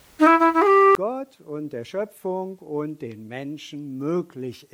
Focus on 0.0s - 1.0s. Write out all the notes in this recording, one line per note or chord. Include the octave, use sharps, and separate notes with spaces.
D#4
E4
E4
E4
G#4
G4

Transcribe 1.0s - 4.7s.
Gott und der Schöpfung und den Menschen möglich